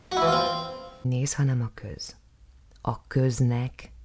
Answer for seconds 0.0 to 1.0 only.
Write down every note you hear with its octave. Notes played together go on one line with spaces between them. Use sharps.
F#4
E4
E3
F4
C4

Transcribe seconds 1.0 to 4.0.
néz, hanem a köz. A köznek